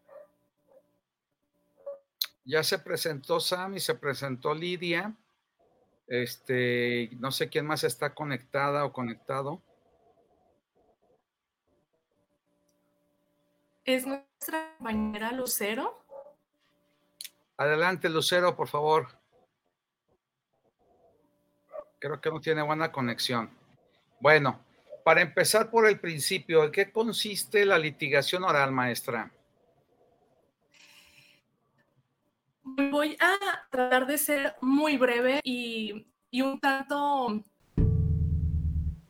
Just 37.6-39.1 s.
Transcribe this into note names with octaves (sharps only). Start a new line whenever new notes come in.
D1 E2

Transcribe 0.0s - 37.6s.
Ya se presentó Sam y se presentó Lidia. Este, no sé quién más está conectada o conectado. es nuestra compañera Lucero. Adelante, Lucero, por favor. Creo que no tiene buena conexión. Bueno, para empezar por el principio, ¿en qué consiste la litigación oral, maestra? Voy a tratar de ser muy breve y, un tanto